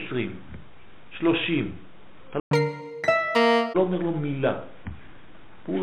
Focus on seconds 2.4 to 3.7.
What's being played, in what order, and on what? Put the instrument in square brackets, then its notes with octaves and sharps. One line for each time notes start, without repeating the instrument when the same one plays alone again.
[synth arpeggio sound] D3 A#4 C7
[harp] E5 B6
[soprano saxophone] A#3 [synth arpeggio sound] A#5